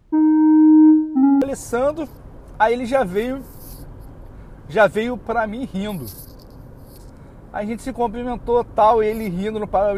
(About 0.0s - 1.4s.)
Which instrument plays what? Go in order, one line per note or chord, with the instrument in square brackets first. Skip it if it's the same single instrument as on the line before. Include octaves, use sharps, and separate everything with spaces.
[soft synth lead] D#4
C4
C#4